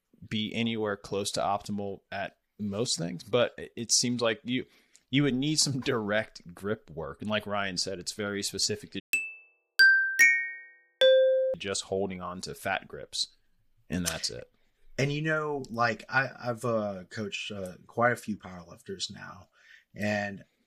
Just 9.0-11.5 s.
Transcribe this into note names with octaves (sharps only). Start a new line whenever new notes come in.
E7
G6
A#6 C#7 D7
C5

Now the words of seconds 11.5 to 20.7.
just holding on to fat grips, and that's it. And you know, like I, I've uh, coached uh, quite a few powerlifters now, and